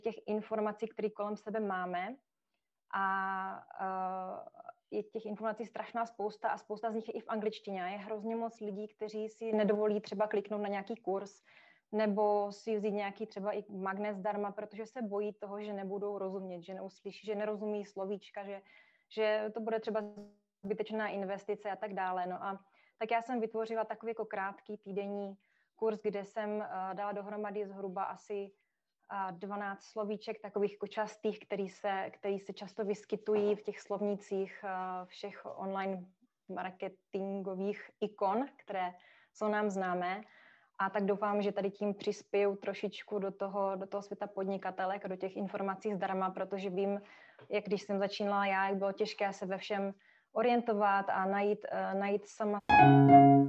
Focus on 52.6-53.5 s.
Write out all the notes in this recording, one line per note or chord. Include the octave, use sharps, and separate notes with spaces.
G#5
C#3 F#5
C#3 F5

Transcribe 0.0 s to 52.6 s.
těch informací, které kolem sebe máme. A uh, je těch informací strašná spousta a spousta z nich je i v angličtině. Je hrozně moc lidí, kteří si nedovolí třeba kliknout na nějaký kurz nebo si vzít nějaký třeba i magnet zdarma, protože se bojí toho, že nebudou rozumět, že neuslyší, že nerozumí slovíčka, že, že to bude třeba zbytečná investice a tak dále. No a tak já jsem vytvořila takový jako krátký týdenní kurz, kde jsem uh, dala dohromady zhruba asi 12 slovíček takových jako častých, který se, který se často vyskytují v těch slovnících všech online marketingových ikon, které jsou nám známé. A tak doufám, že tady tím přispěju trošičku do toho, do toho světa podnikatelek a do těch informací zdarma, protože vím, jak když jsem začínala já, jak bylo těžké se ve všem orientovat a najít, uh, najít sama